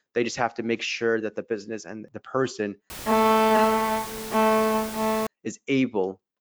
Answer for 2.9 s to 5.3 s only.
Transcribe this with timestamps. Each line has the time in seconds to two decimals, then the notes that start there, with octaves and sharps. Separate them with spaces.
3.07 A3
4.32 A3
4.95 A3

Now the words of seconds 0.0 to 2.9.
they just have to make sure that the business and the person